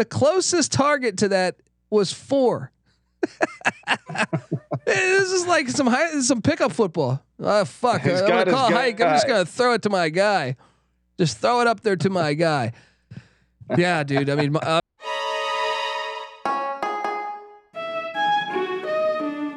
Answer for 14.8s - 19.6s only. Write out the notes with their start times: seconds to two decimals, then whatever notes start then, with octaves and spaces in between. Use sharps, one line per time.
15.02 A4 C#5 D#5 A#5 B5 D#6
16.45 C#4
16.83 G#4
17.04 G#4
17.75 E5
18.16 G#5
18.52 F#4
18.86 D#5
19.23 D4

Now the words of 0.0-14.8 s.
closest target to that was four. this is like some high, some pickup football. Oh fuck! He's I'm gonna call hike. I'm just gonna throw it to my guy. Just throw it up there to my guy. Yeah, dude. I mean, I